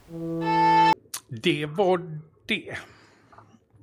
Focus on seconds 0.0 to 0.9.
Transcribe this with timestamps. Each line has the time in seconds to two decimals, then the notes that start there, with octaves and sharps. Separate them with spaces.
0.10 E3
0.43 A4